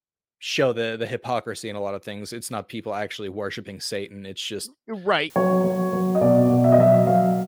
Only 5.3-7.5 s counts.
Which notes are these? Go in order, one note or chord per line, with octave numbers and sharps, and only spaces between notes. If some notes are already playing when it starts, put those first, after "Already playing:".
F#3 C#5
F#3
F#3
D#5
B2 D5
B2
E5
D#5
F#3 E5
F#3 F5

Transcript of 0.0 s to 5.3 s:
show the the hypocrisy in a lot of things. It's not people actually worshiping Satan. It's just right.